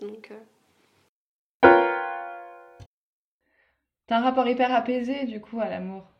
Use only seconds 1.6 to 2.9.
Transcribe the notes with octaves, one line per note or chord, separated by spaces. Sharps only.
F4 A#4 B4 C#5 G5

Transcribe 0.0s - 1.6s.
Donc... Euh...